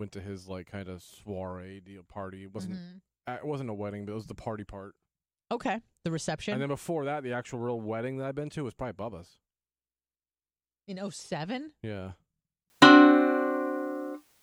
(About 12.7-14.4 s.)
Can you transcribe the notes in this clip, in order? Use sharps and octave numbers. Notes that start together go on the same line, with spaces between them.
C4 D4 F#4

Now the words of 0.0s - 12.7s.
went to his like kind of soiree deal party. It wasn't Mhm. uh, it wasn't a wedding, but it was the party part. Okay, the reception And then before that, the actual real wedding that I've been to was probably Bubba's. in 07? Yeah.